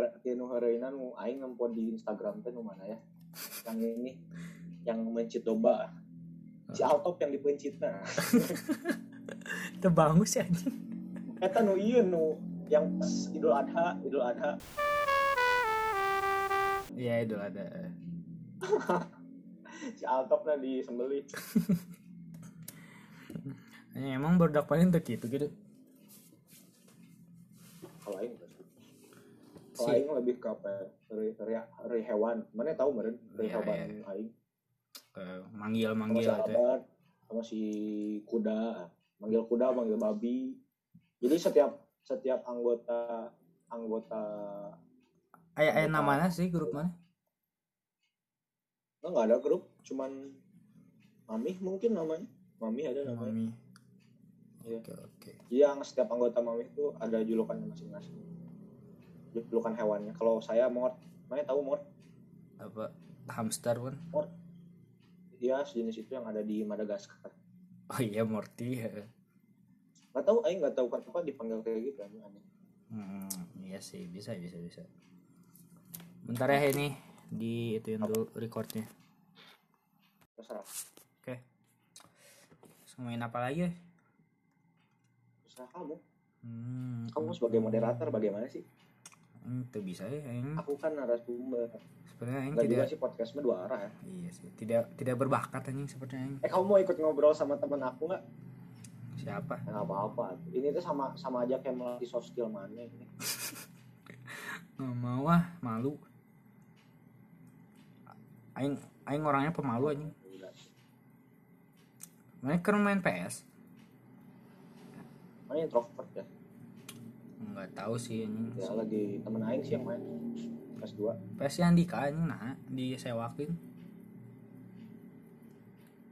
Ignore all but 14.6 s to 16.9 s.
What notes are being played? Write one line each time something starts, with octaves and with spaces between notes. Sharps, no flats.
D5
C#5
B4
A4
G4
G4
G4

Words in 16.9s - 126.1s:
Ya itu ada si Altop nah disembelih. Ya, emang berdak paling tuh gitu gitu kalau kalau Si- aing lebih ke apa ya? Hari, hari, hari hewan mana tahu meren hari Iya, hewan iya. aing Eh, manggil sama manggil si itu Albert sama si kuda manggil kuda manggil babi jadi setiap setiap anggota anggota ayah ayah namanya sih grup mana Nah, nggak ada grup, cuman Mami mungkin namanya. Mami ada namanya. mami Iya. oke oke Jadi yang setiap anggota Mami itu ada julukannya masing-masing. Julukan hewannya. Kalau saya mort, mana tahu mort? apa hamster kan Iya, sejenis itu yang ada di Madagaskar. oh iya Morty ya. Nggak tahu, Aing nggak tahu kenapa dipanggil kayak gitu aneh aneh. Hmm, iya sih bisa bisa bisa. Bentar ya ini di ituin dulu recordnya. Terserah, Oke. Samain apa lagi? ya? terserah kamu. Hmm, Kamu sebagai moderator bagaimana sih? Hmm, itu bisa ya. Yang Aku kan narasumber. sebenarnya yang tidak sih podcastnya dua arah ya. iya sih tidak tidak berbakat anjing sepertinya yang Eh kamu mau ikut ngobrol sama teman aku nggak? siapa? Nggak apa-apa. Ini tuh sama sama aja kayak melatih soft skill mana ini. Nggak mau ah malu. Aing aing orangnya pemalu anjing. Mana main PS? Mana introvert ya? Enggak nggak tahu sih anjing. Ya lagi temen aing sih yang main. Kelas 2 PS yang di anjing nah disewakin.